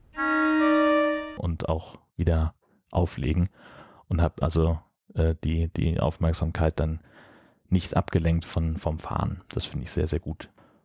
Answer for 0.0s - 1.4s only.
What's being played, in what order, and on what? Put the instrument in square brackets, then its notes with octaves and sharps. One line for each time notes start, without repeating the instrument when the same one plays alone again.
[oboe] C#4 [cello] D#4
[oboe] D5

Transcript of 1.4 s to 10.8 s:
und auch wieder auflegen und habe also äh, die, die Aufmerksamkeit dann nicht abgelenkt von, vom Fahren. Das finde ich sehr, sehr gut.